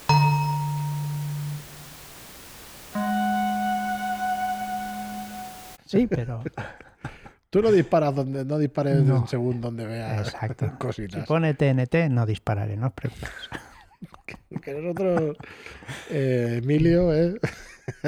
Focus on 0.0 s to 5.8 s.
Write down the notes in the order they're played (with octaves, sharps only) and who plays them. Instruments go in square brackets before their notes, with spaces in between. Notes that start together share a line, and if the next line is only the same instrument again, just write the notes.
[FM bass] D3 [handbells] A#5
[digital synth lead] G#3 [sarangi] F#5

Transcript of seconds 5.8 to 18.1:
Sí, pero Tú no disparas donde no dispares No. según donde veas exacto. Si cositas. pone TNT no dispararé, no os preocupéis. Que nosotros, eh, Emilio, ¿eh?